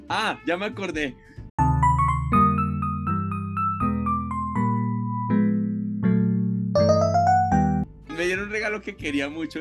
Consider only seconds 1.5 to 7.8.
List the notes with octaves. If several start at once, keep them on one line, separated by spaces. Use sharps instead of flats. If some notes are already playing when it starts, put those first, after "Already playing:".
D2 C3 D#3 A5
B5
C#6
C6
F2 D3 G3 A#3 D#6
E6
D#6
G2 E3 G3 E6
D#6
E6
E2 B2 G#3 B3 D#6
D6
C6
A#2 G3 A#3 B5
A2 F3 G#3 B3
A#2 F#3 A3
G2 E3 A3 D5
D#5
E5
F5
F#5
D#2 D#3 G3 B3 G5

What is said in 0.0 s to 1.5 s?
Ah, ya me acordé.